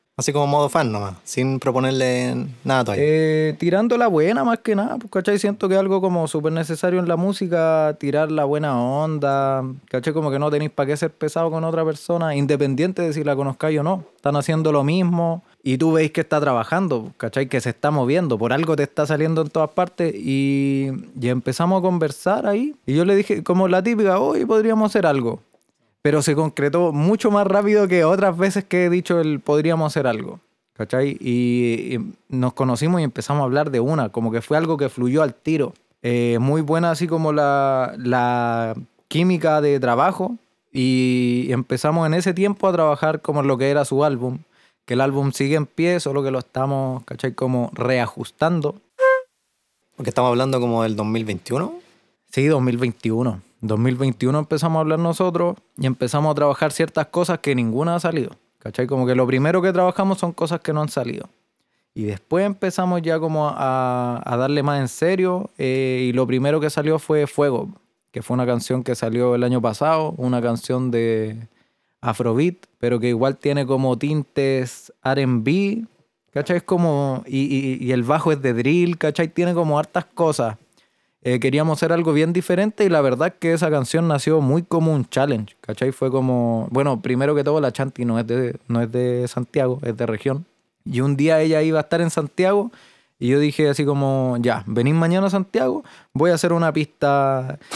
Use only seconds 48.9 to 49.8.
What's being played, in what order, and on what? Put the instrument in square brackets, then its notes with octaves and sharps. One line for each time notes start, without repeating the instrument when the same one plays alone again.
[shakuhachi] C5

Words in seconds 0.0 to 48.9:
Así como modo fan nomás, sin proponerle nada todavía. Eh, tirando la buena más que nada, pues, ¿cachai? Siento que es algo como súper necesario en la música, tirar la buena onda, ¿cachai? Como que no tenéis para qué ser pesado con otra persona, independiente de si la conozcáis o no. Están haciendo lo mismo y tú veis que está trabajando, ¿cachai? Que se está moviendo, por algo te está saliendo en todas partes y, y empezamos a conversar ahí. Y yo le dije, como la típica, hoy podríamos hacer algo pero se concretó mucho más rápido que otras veces que he dicho el podríamos hacer algo. ¿Cachai? Y, nos conocimos y empezamos a hablar de una, como que fue algo que fluyó al tiro. Eh, muy buena así como la, la química de trabajo y empezamos en ese tiempo a trabajar como lo que era su álbum, que el álbum sigue en pie, solo que lo estamos, ¿cachai? Como reajustando.